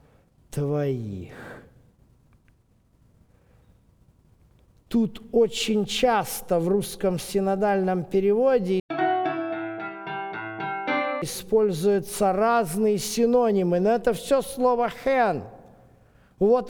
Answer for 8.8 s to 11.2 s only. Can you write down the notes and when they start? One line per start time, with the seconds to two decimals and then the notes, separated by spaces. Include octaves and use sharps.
8.90 E4
8.98 A2 F#4
9.25 A2 E4
9.52 A2
9.80 G3
10.07 G3
10.33 A2
10.60 G3
10.87 C4 D4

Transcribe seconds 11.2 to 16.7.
используются разные синонимы, но это все слово «хэн». Вот